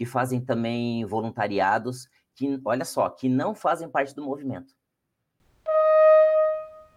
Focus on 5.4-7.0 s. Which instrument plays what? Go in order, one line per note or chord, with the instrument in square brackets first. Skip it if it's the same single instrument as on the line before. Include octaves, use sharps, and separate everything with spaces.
[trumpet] D#5